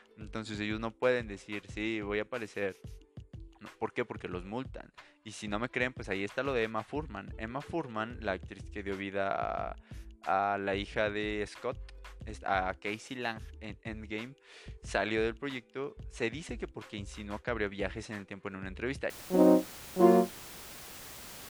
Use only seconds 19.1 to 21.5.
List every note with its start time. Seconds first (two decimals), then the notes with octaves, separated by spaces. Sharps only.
19.31 F#3 C4 D#4
19.97 F#3 A#3 F4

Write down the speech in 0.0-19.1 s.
Entonces ellos no pueden decir, sí, voy a aparecer. ¿Por qué? Porque los multan. Y si no me creen, pues ahí está lo de Emma Furman. Emma Furman, la actriz que dio vida a, la hija de Scott, a Casey Lang en Endgame, salió del proyecto. Se dice que porque insinuó que habría viajes en el tiempo en una entrevista.